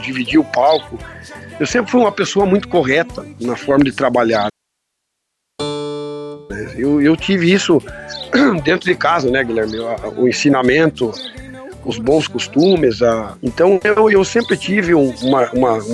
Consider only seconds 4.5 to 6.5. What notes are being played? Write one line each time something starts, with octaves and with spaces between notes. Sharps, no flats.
D3